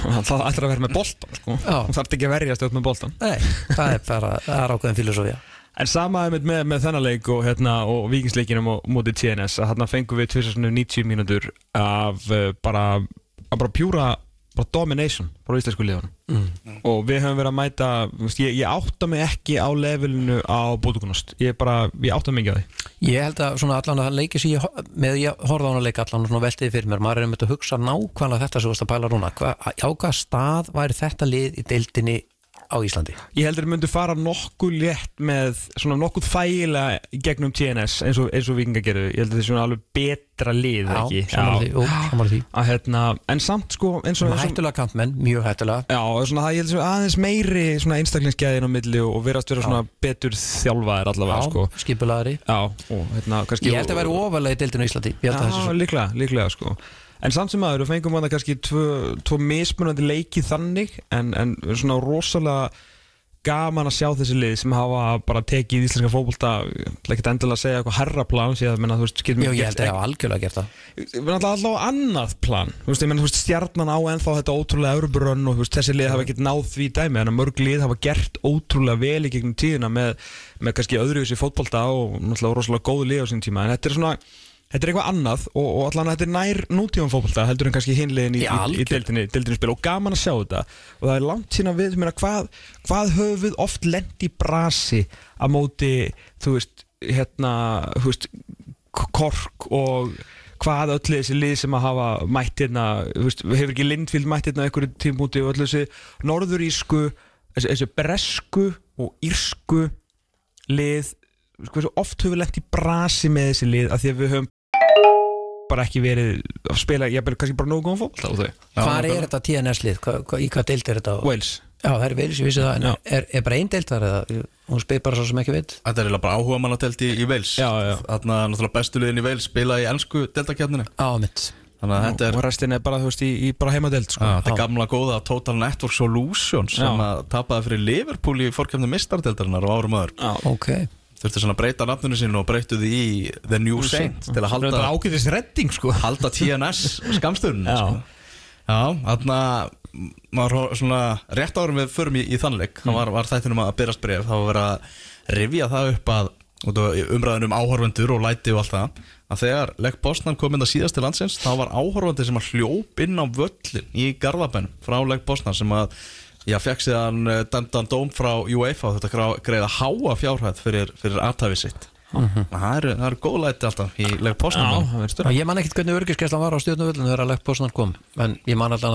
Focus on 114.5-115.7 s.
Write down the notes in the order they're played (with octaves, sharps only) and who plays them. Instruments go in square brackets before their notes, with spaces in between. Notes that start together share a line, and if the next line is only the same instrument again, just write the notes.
[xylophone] G5
E5
D#5
G#4
G#5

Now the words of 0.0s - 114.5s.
það ætlar að vera með boltan sko. Þú þarf ekki að verjast upp með boltan Nei, það er bara, það er ákveðin filosófía En sama með, með, með þennan leik og, hérna, og vikingsleikinum og mótið TNS að hérna fengum við tvisar svona 90 mínútur af uh, bara, bara pjúra bara domination bara íslensku liðunum. Mm. og við höfum verið að mæta veist, ég, ég átta mig ekki á levelinu á bótugunast ég bara, ég átta mig ekki á því. Ég held að svona allan að leiki sem ég með ég horfði á hann að leika allan og veltiði fyrir mér maður er einmitt að hugsa nákvæmlega þetta sem þú varst að pæla Hva, á hvað stað væri þetta lið í deildinni á Íslandi? Ég heldur að myndu fara nokkuð létt með svona nokkuð í gegnum TNS eins og, eins og vikinga gerðu. Ég held að það er svona alveg betra lið ekki? samanlega því, jú, samanlega því. að hérna, en samt sko eins og, Svona eins og hættulega kantmenn, mjög hættulega. Já, og svona það ég held sem aðeins meiri svona einstaklingsgæðin á milli og, og verast vera svona betur þjálfaðir allavega sko. skipulaðari Já, og hérna kannski Ég held að vera ofalega í deildinu í Íslandi. Ég held að Já, þessi svo líklega, líklega sko En samt sem aður, við fengum að það kannski tvo, tvo mismunandi leiki þannig en, en svona rosalega gaman að sjá þessi lið sem hafa bara tekið íslenska fótbolta ekkert endilega að segja eitthvað herra plan síðan, þú veist, getum Jú, ég held að ég hafa algjörlega gert það. Við erum alltaf á annað plan þú veist, ég menn, þú veist, stjarnan á ennþá þetta ótrúlega Európa-rönn og þú veist, þessi lið hafa ekkert náð því dæmi en að mörg lið hafa gert ótrúlega vel í gegnum tíðina með, með kannski öðru þessi fótbolta og náttúrulega rosalega góðu lið á sín tíma. En þetta er svona, þetta er eitthvað annað og, og allan þetta er nær nútífum fótbolta heldur en kannski hinliðin í, í, í deildinni, deildinni spil. Og gaman að sjá þetta. Og það er langt sína við, meina, hvað, hvað höfum við oft lent í brasi að móti, þú veist, hérna, þú veist, kork og hvað öll þessi lið sem að hafa mætt hérna, þú veist, hefur ekki Lindfield mætt hérna einhverju tímúti og öll þessi norðurísku, þessi, þessi bresku og írsku lið svo oft höfum við lent í brasi með þessi lið af því að við höfum